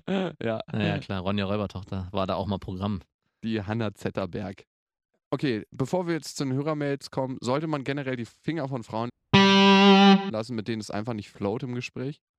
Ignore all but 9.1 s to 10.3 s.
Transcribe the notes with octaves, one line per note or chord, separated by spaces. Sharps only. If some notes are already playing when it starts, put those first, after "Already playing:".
G3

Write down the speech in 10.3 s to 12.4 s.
lassen, mit denen es einfach nicht float im Gespräch?